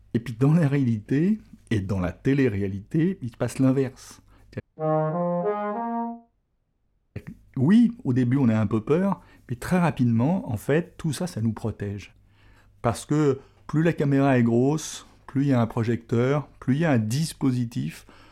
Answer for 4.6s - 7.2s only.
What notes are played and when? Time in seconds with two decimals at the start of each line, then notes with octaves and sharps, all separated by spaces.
4.79 D#3
5.11 F3
5.42 G#3
5.74 A#3